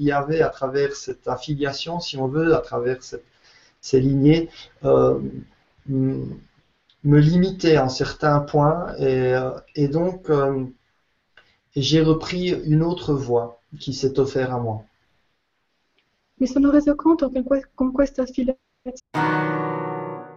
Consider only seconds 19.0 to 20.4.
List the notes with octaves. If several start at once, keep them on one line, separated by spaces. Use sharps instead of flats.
B2 D#3 F3 F#3 B3 D4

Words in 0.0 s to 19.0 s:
y avait à travers cette affiliation, si on veut, à travers ces lignées, me limitaient en certains points, et, euh, et donc euh, j'ai repris une autre voie qui s'est offerte à moi. Mi sono reso conto che con questa